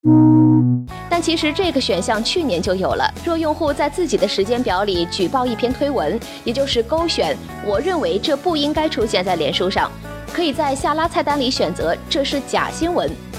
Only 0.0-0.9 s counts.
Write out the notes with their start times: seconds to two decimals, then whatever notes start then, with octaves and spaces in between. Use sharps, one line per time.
0.05 B2 D#4